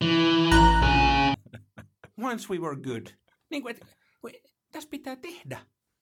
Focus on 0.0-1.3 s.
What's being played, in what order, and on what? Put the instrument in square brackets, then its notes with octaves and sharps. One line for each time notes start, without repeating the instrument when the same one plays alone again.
[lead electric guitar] E3
[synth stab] A1 A#5 F#6
[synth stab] A#1 [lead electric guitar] C#3 G#5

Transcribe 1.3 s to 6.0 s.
Once we were good. Niin kuin, että, tässä pitää tehdä.